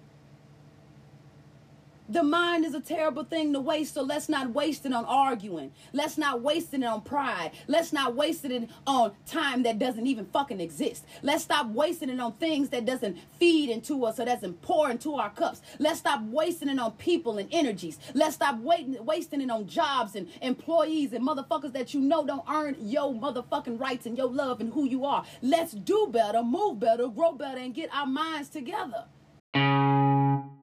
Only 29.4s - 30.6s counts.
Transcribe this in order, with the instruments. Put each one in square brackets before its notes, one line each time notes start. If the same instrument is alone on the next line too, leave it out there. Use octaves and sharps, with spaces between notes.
[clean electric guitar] C#3